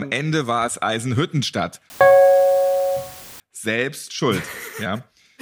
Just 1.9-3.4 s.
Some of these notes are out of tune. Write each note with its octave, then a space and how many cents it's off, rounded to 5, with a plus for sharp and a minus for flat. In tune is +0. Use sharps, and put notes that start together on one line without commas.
C#5 -10 F#5 +0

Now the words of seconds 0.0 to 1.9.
am Ende war es Eisenhüttenstadt.